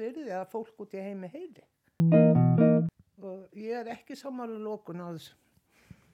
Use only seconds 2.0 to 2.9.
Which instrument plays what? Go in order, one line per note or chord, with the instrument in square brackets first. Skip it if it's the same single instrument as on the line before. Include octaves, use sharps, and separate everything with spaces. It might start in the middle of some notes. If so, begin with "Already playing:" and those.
Already playing: [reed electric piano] E3
[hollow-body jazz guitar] A#3 D#4
B2
A#3 D#4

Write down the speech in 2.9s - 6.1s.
og ég er ekki samála lókun á þessu